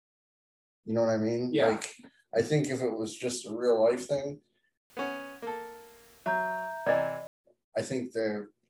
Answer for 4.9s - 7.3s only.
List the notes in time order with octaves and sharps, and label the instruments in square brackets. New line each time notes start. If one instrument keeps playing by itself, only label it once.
[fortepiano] B3 C#4
A#3 A4
[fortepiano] F#3 [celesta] E5 A#5 G6
[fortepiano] C3 E3 [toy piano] D5 D#5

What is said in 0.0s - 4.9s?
You know what I mean? Yeah. Like I think if it was just a real life thing,